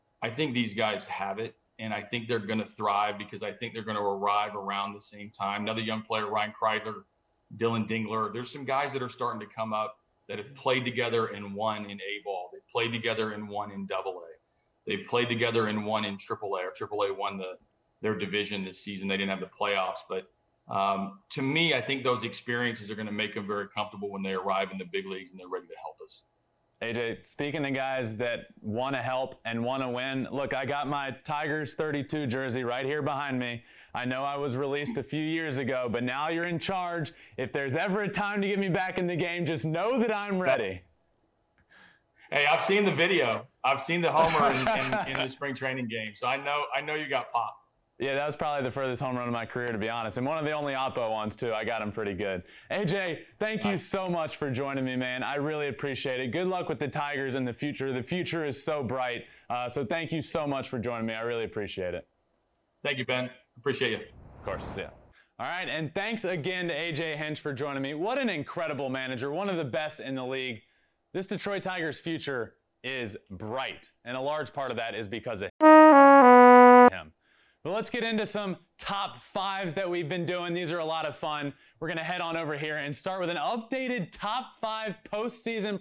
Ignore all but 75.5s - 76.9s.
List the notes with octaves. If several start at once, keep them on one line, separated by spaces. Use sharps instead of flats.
D#4
C#4
B3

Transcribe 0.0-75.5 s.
I think these guys have it, and I think they're going to thrive because I think they're going to arrive around the same time. Another young player, Ryan Kreidler, Dillon Dingler. There's some guys that are starting to come up that have played together and won in A ball. They've played together and won in Double A. They've played together and won in Triple A. Or Triple A won the their division this season. They didn't have the playoffs, but um, to me, I think those experiences are going to make them very comfortable when they arrive in the big leagues and they're ready to help us. AJ, speaking to guys that want to help and want to win, look, I got my Tigers 32 jersey right here behind me. I know I was released a few years ago, but now you're in charge. If there's ever a time to get me back in the game, just know that I'm ready. Hey, I've seen the video. I've seen the homer in, in, in the spring training game, so I know I know you got pop. Yeah, that was probably the furthest home run of my career, to be honest. And one of the only Oppo ones, too. I got him pretty good. AJ, thank you so much for joining me, man. I really appreciate it. Good luck with the Tigers in the future. The future is so bright. Uh, so thank you so much for joining me. I really appreciate it. Thank you, Ben. Appreciate you. Of course, see ya. All right, and thanks again to AJ Hinch for joining me. What an incredible manager, one of the best in the league. This Detroit Tigers future is bright, and a large part of that is because of